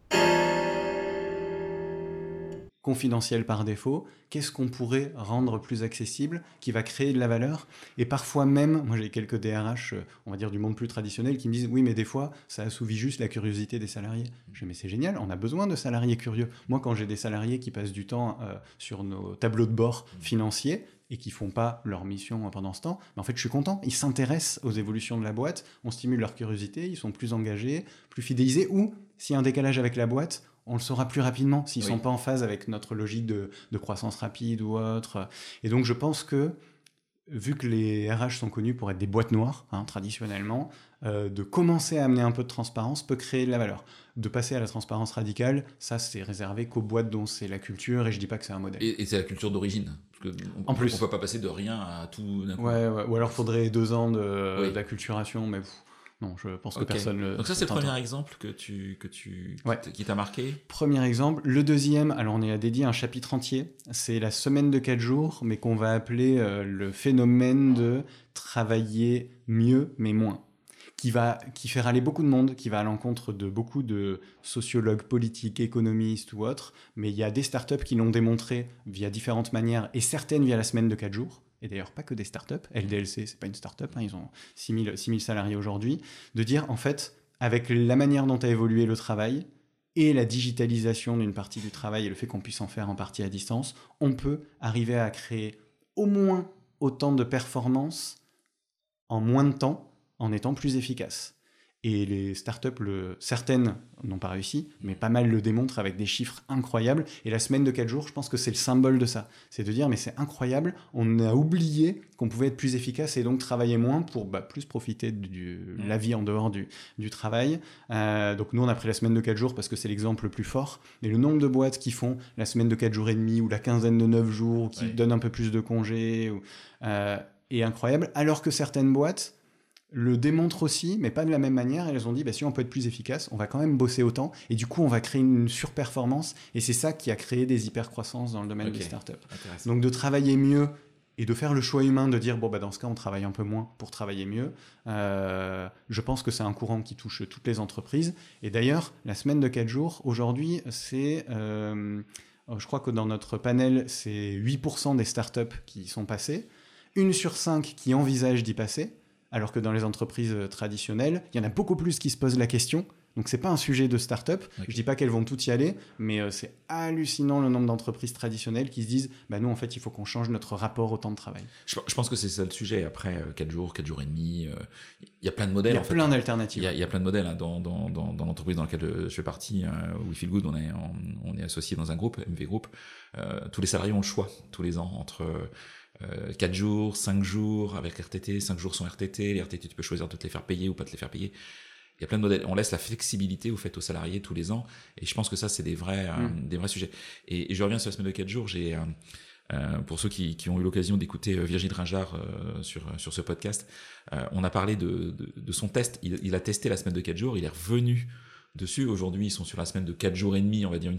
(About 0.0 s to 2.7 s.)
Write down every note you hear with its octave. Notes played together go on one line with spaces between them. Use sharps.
E2 F3 G3 G#3 C#4 D#4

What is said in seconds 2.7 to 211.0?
confidentiel par défaut, qu'est-ce qu'on pourrait rendre plus accessible, qui va créer de la valeur? Et parfois même, moi j'ai quelques DRH, on va dire du monde plus traditionnel, qui me disent oui mais des fois ça assouvit juste la curiosité des salariés. Je dis mais c'est génial, on a besoin de salariés curieux. Moi quand j'ai des salariés qui passent du temps euh, sur nos tableaux de bord financiers, et qui font pas leur mission pendant ce temps, mais en fait je suis content, ils s'intéressent aux évolutions de la boîte, on stimule leur curiosité, ils sont plus engagés, plus fidélisés, ou s'il y a un décalage avec la boîte, on le saura plus rapidement s'ils ne sont pas en phase avec notre logique de, croissance rapide ou autre. Et donc je pense que vu que les RH sont connus pour être des boîtes noires, hein, traditionnellement, euh, de commencer à amener un peu de transparence peut créer de la valeur. De passer à la transparence radicale, ça c'est réservé qu'aux boîtes dont c'est la culture, et je dis pas que c'est un modèle. Et, c'est la culture d'origine. en plus, on peut pas passer de rien à tout. Ouais, ouais, ou alors faudrait deux ans d'acculturation, mais non, je pense que personne le. Donc ça, c'est le premier exemple que tu que tu qui t'a marqué. Premier exemple. Le deuxième, alors on est à dédié un chapitre entier. C'est la semaine de quatre jours, mais qu'on va appeler euh, le phénomène de travailler mieux mais moins qui va qui fait râler beaucoup de monde, qui va à l'encontre de beaucoup de sociologues politiques, économistes ou autres, mais il y a des startups qui l'ont démontré via différentes manières et certaines via la semaine de 4 jours et d'ailleurs pas que des startups, LDLC c'est pas une startup, hein, ils ont 6000, 6000 salariés aujourd'hui, de dire en fait avec la manière dont a évolué le travail et la digitalisation d'une partie du travail et le fait qu'on puisse en faire en partie à distance, on peut arriver à créer au moins autant de performances en moins de temps en étant plus efficace. Et les startups, le, certaines n'ont pas réussi, mais pas mal le démontrent avec des chiffres incroyables. Et la semaine de 4 jours, je pense que c'est le symbole de ça. C'est de dire, mais c'est incroyable, on a oublié qu'on pouvait être plus efficace et donc travailler moins pour bah, plus profiter de la vie en dehors du, du travail. Euh, donc nous, on a pris la semaine de 4 jours parce que c'est l'exemple le plus fort. Mais le nombre de boîtes qui font la semaine de 4 jours et demi ou la quinzaine de 9 jours, ou qui donnent un peu plus de congés, euh, est incroyable. Alors que certaines boîtes le démontrent aussi, mais pas de la même manière. Elles ont dit, bah, si on peut être plus efficace, on va quand même bosser autant. Et du coup, on va créer une surperformance. Et c'est ça qui a créé des hypercroissances dans le domaine des startups. Donc de travailler mieux et de faire le choix humain de dire, bon, bah, dans ce cas, on travaille un peu moins pour travailler mieux. Euh, je pense que c'est un courant qui touche toutes les entreprises. Et d'ailleurs, la semaine de 4 jours, aujourd'hui, c'est... Euh, je crois que dans notre panel, c'est 8% des startups qui y sont passées. Une sur cinq qui envisagent d'y passer alors que dans les entreprises euh, traditionnelles, il y en a beaucoup plus qui se posent la question. Donc c'est pas un sujet de start-up. Je dis pas qu'elles vont toutes y aller, mais euh, c'est hallucinant le nombre d'entreprises traditionnelles qui se disent bah nous en fait il faut qu'on change notre rapport au temps de travail. Je, pense que c'est ça le sujet. Après 4 euh, jours, 4 jours et demi, il y a plein de modèles. Il y a plein d'alternatives. Il y, a plein de modèles hein, dans, dans, dans, dans l'entreprise dans laquelle je fais partie. We Feel Good, on est on, est associé dans un groupe, MV Group. tous les salariés ont le choix tous les ans entre 4 euh, jours, 5 jours avec RTT, 5 jours sans RTT, les RTT tu peux choisir de te les faire payer ou pas te les faire payer. Il y a plein de modèles. On laisse la flexibilité au fait aux salariés tous les ans, et je pense que ça c'est des vrais, euh, mm. des vrais sujets. Et, je reviens sur la semaine de 4 jours. J'ai euh, euh, pour ceux qui, qui, ont eu l'occasion d'écouter Virgile Ringard sur sur ce podcast, on a parlé de, de, de son test. Il, il, a testé la semaine de 4 jours. Il est revenu dessus. Aujourd'hui, ils sont sur la semaine de 4 jours et demi, on va dire une